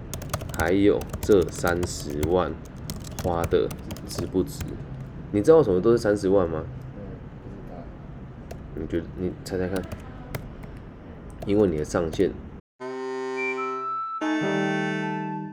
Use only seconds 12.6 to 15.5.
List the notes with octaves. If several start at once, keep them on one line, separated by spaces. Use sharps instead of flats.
C3
D7
E6
A3 D#4 G#5
D#3 G3 D#4 G5
A5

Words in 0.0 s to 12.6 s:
还有这三十万花的值不值？你知道什么都是三十万吗？嗯。你觉得你猜猜看？因为你的上限